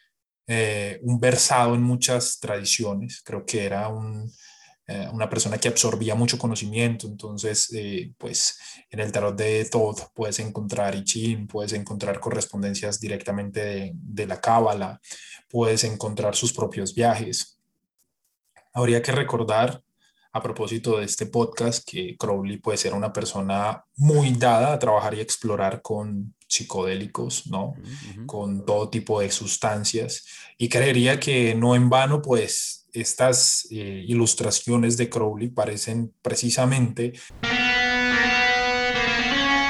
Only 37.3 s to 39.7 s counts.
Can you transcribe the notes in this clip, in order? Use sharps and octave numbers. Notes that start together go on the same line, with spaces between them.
A#3
B3
A#3
B3
A#3
A#3
B3
C#4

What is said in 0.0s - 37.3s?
eh, un versado en muchas tradiciones, creo que era un, eh, una persona que absorbía mucho conocimiento, entonces, pues en el tarot de Todd puedes encontrar I Ching, puedes encontrar correspondencias directamente de, de la Cábala, puedes encontrar sus propios viajes, Habría que recordar, a propósito de este podcast, que Crowley puede ser una persona muy dada a trabajar y explorar con psicodélicos, ¿no? Con todo tipo de sustancias. Y creería que no en vano, pues, estas eh, ilustraciones de Crowley parecen precisamente